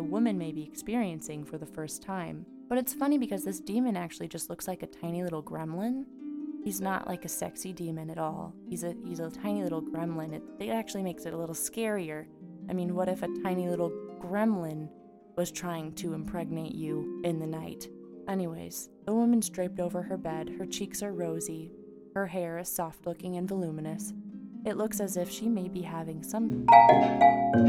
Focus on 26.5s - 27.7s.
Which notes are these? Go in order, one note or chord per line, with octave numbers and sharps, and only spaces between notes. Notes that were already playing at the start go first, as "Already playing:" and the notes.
Already playing: C#2 B2 G#3
A#5
F5 G#5
B2 G#3 C#4 F#4 D#5 F#5
F5 G#5
A#2 C#5